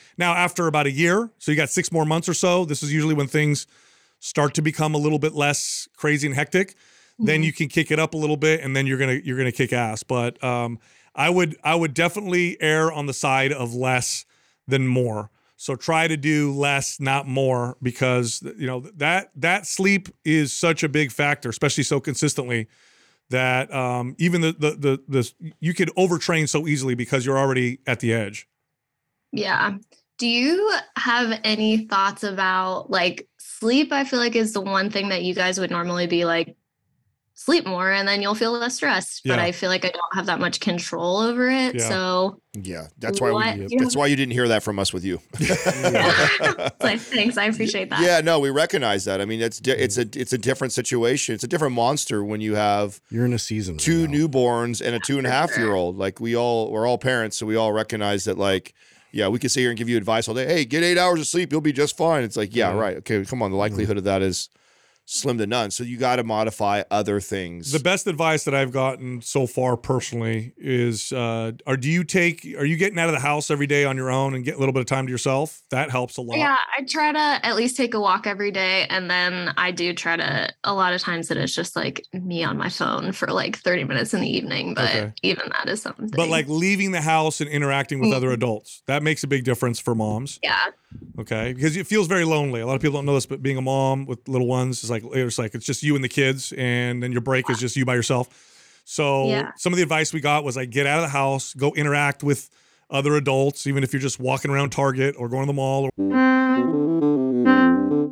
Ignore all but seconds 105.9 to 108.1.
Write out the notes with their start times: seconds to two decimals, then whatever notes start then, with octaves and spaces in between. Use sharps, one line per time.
105.98 G2
106.13 C4
106.57 B2
106.67 E3
106.73 D3
106.87 E3
107.01 D3
107.17 C3
107.32 B2
107.46 G2 C4
107.62 F2
107.75 G2
107.90 D3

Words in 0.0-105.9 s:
Now, after about a year, so you got six more months or so, this is usually when things start to become a little bit less crazy and hectic. Then you can kick it up a little bit, and then you're gonna you're gonna kick ass. But um, I would I would definitely err on the side of less than more. So try to do less, not more, because you know that that sleep is such a big factor, especially so consistently that um, even the, the the the you could overtrain so easily because you're already at the edge. Yeah. Do you have any thoughts about like sleep? I feel like is the one thing that you guys would normally be like, sleep more and then you'll feel less stressed. But I feel like I don't have that much control over it. Yeah. So Yeah, that's why What? we, You that's have- why you didn't hear that from us with you. like thanks, I appreciate that. Yeah, no, we recognize that. I mean, it's di- it's a it's a different situation. It's a different monster when you have You're in a season. two now. newborns and a two and a half year old. Like we all we're all parents, so we all recognize that. Like, yeah, we could sit here and give you advice all day. Hey, get eight hours of sleep, you'll be just fine. It's like, yeah, right, okay, come on. The likelihood of that is slim to none. So you got to modify other things. The best advice that I've gotten so far personally is uh are do you take are you getting out of the house every day on your own and get a little bit of time to yourself? That helps a lot. Yeah, I try to at least take a walk every day. And then I do try to, a lot of times it is just like me on my phone for like 30 minutes in the evening. But Okay. even that is something. But like leaving the house and interacting with other adults, that makes a big difference for moms. yeah. Okay, because it feels very lonely. A lot of people don't know this, but being a mom with little ones is like it's like it's just you and the kids, and then your break is just you by yourself. So Yeah. some of the advice we got was like get out of the house, go interact with other adults, even if you're just walking around Target or going to the mall or